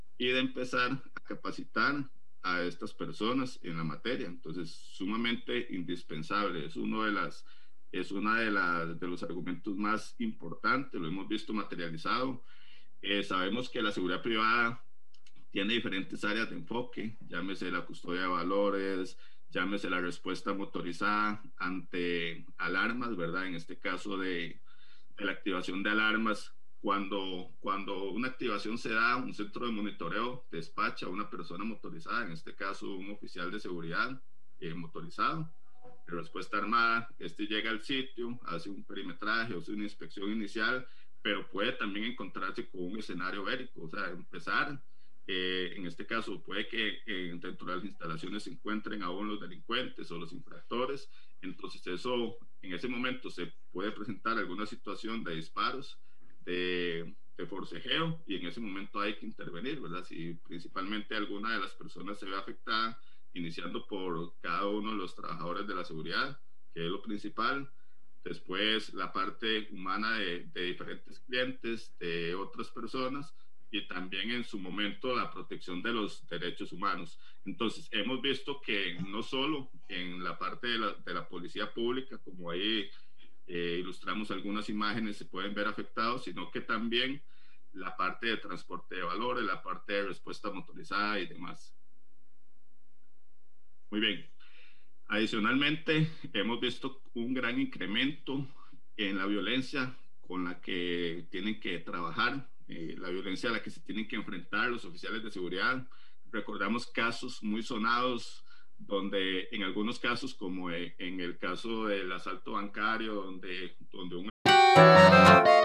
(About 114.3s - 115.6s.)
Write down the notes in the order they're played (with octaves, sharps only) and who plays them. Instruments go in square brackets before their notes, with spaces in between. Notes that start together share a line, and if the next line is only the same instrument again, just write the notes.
[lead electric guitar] F#4 [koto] G4 F#5 [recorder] G5
[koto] E3 E4 [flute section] D4 C#5 E6
[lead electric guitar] F#2 [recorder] A#5
[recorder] C5 [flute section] G5 D#6 E6
[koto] A3 F4 F#4
[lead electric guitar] D#5 [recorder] F5 [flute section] C#6